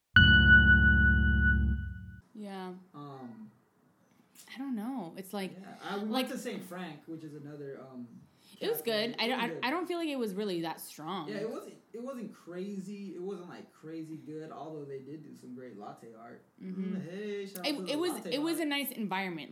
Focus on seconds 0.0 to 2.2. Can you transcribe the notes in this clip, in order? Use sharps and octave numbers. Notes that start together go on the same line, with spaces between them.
C#2 F#2 A2 F#6